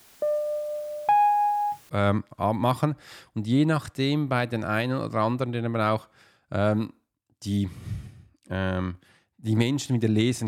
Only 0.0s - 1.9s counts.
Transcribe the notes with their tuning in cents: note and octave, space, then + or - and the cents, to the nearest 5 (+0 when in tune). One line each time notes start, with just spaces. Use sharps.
D5 +30
G#5 -5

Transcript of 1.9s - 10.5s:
ähm, machen. Und je nachdem bei den einen oder anderen, den man auch ähm, die, ähm, die Menschen wieder lesen.